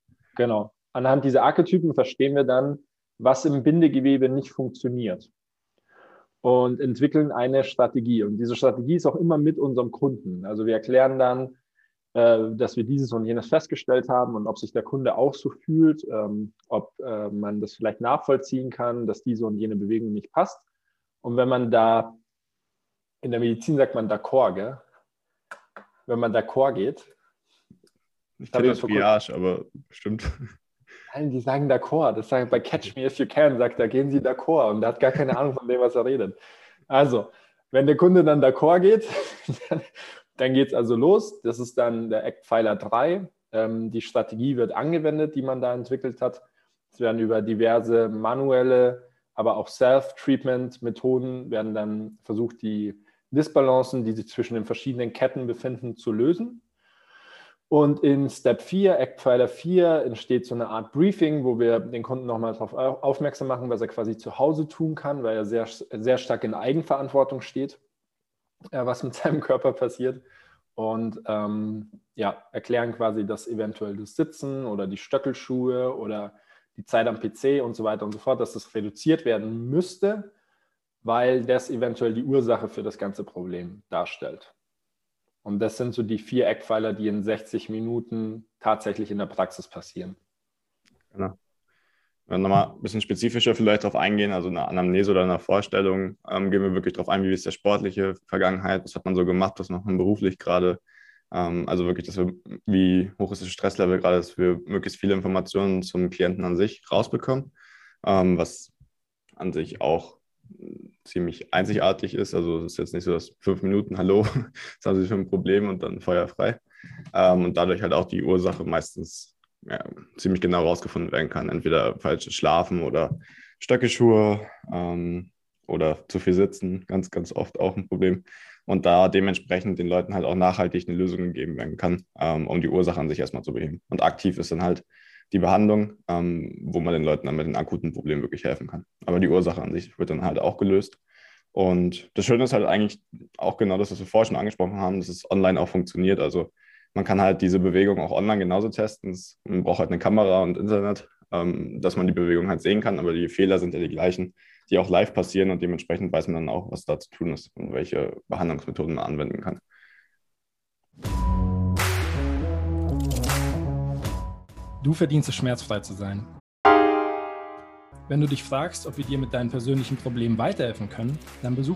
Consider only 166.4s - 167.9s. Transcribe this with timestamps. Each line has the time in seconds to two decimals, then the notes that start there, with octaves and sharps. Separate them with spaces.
166.65 D#4 G4 G#4 F5 C6